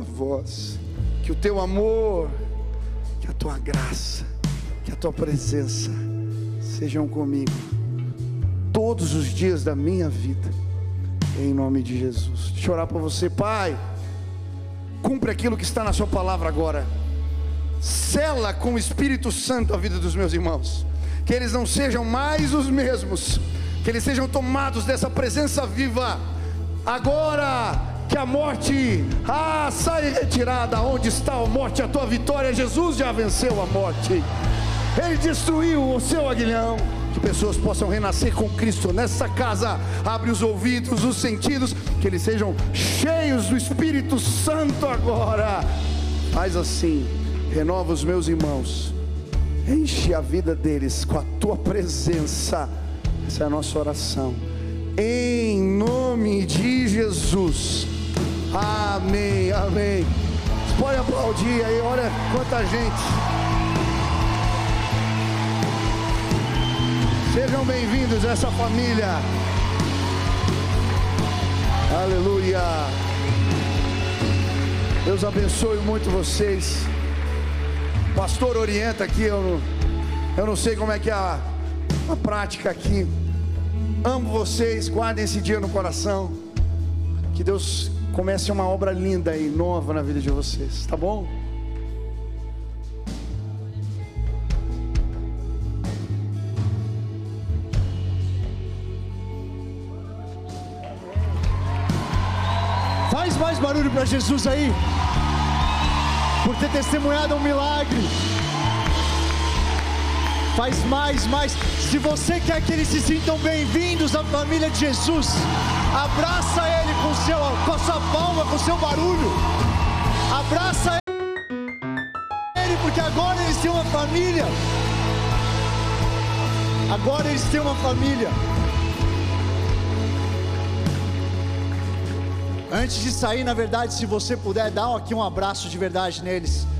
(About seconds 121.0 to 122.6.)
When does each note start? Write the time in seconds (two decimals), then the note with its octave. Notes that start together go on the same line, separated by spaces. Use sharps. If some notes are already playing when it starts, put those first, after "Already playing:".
121.07 F#4
121.19 F#4
121.36 A#6
121.50 B3
121.68 C7
121.82 C3
121.97 A6
122.15 E6
122.31 G#5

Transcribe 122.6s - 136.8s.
ele, porque agora eles têm uma família. Agora eles têm uma família. Antes de sair, na verdade, se você puder, dá aqui um abraço de verdade neles.